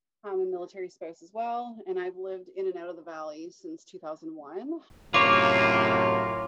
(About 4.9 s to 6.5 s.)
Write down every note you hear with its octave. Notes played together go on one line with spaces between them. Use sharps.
F#2 A2 C3 A#3 F4 C#5 D6